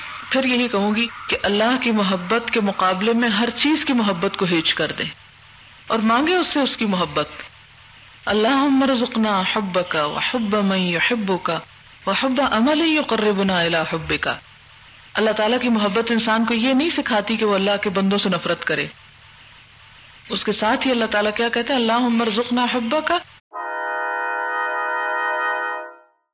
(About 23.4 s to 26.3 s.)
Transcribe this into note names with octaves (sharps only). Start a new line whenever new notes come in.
D#4 F4 G#4 B4 D#5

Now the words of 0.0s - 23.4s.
پھر یہی کہوں گی کہ اللہ کی محبت کے مقابلے میں ہر چیز کی محبت کو ہیچ کر دیں۔ اور مانگے اس سے اس کی محبت۔ اللہ مرزقنا حب کا و حب مئی حب کا وہ حب عمل قربنا اللہ حب کا اللہ تعالیٰ کی محبت انسان کو یہ نہیں سکھاتی کہ وہ اللہ کے بندوں سے نفرت کرے۔ اس کے ساتھ ہی اللہ تعالیٰ کیا کہتے ہیں اللہ مرزقنا حب کا